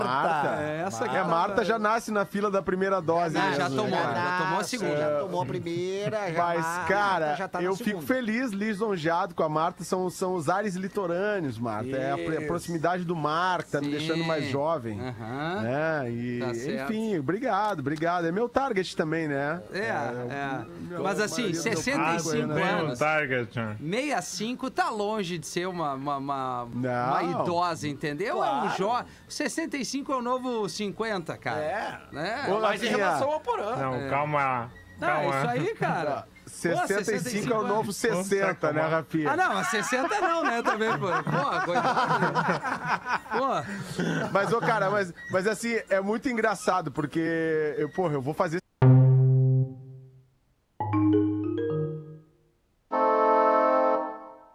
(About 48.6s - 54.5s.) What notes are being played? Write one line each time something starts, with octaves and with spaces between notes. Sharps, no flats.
C3
G#2
D#4
G#4
F4
A#4
D#3
A3 C4 D#4 A4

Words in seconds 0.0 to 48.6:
Marta. É essa que É, tá- Marta já nasce na fila da primeira dose. Ah, mesmo, já né, tomou, cara? já tomou a segunda. Já tomou a primeira, já Mas, cara, já tá na eu fico feliz, lisonjeado com a Marta. São, são os ares litorâneos, Marta. É a, a proximidade do mar que tá me Sim. deixando mais jovem. Aham. É, e, Tá enfim, obrigado, obrigado. É meu target também, né? É, é. meu- Mas a assim, maioria do meu 65 público, Tem um anos. target. né? 65 tá longe de ser uma, uma, uma, Não. uma idosa, entendeu? É um jovem. 65 é o novo 50, cara. É. Né? Ô, Mas em relação ao Porã. Não, calma lá. Não, Calma. é isso aí, cara. 65 é o novo anos. 60, né, Rafinha? Ah, não, mas 60 não, né, também, pô. Pô, coitado. Pô, Mas, ô, cara, mas, mas assim, é muito engraçado, porque, eu, porra, eu vou fazer